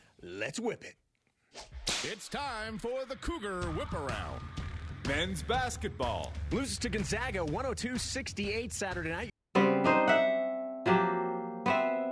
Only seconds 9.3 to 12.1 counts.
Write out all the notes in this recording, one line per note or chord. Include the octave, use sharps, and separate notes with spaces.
C#3 G3 B3 C4
D4 D#4 C5
E5 F#5
F3 F#3 A#3 G4
B3 C4 E5